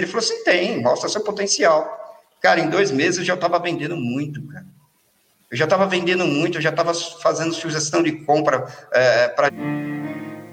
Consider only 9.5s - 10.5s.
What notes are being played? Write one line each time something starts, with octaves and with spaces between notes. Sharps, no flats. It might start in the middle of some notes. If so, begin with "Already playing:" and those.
Already playing: A2 F3
D3 D4
D#3 D#4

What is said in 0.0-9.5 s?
Ele falou assim: tem, mostra seu potencial. Cara, em dois meses eu já estava vendendo muito, cara. Eu já estava vendendo muito, eu já estava fazendo sugestão de compra é, para a